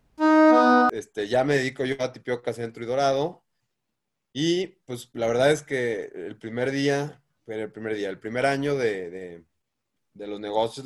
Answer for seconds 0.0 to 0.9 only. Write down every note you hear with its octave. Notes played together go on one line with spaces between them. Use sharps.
D#4
B3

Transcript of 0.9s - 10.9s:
este, ya me dedico yo a Tipioca Centro y Dorado. Y pues la verdad es que el primer día, el primer día, el primer año de, los negocios,